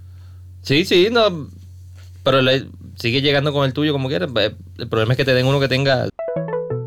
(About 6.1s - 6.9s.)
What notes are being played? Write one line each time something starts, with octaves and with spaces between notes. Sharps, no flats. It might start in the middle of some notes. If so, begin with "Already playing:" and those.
E5
B4
E3 C#5
A4
B4
B2 A4